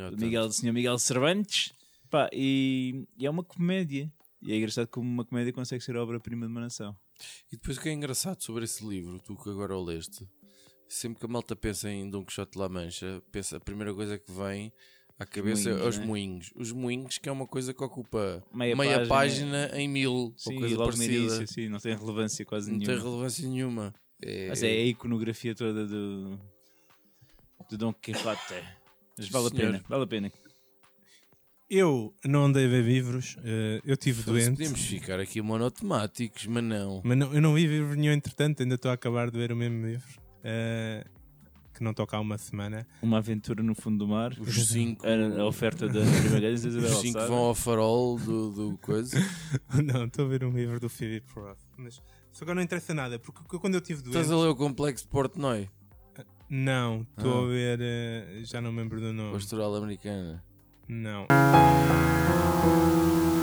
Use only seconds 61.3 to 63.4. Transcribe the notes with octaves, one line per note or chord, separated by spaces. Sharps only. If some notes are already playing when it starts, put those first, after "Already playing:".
Already playing: C#3 E3
E2 G#5
E2
F2
E3